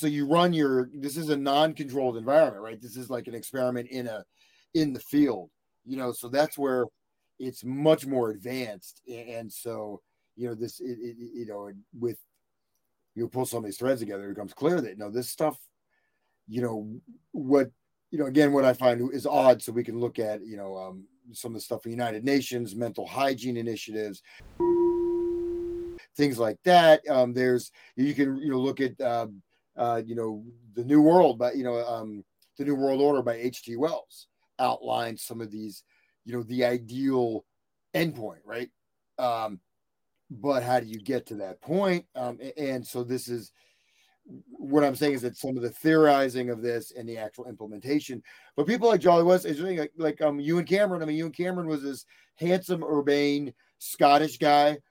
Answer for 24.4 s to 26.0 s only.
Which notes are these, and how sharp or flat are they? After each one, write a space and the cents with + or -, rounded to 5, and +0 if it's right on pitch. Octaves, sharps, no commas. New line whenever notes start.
F4 -15